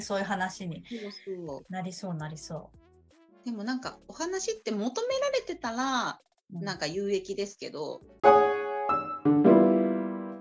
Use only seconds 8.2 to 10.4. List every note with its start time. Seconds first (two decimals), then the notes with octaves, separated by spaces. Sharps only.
8.24 G#4 C#5 F#5 G#5 D#6
8.89 E6
9.25 D3
9.44 G3 A#3 B3 E4 F4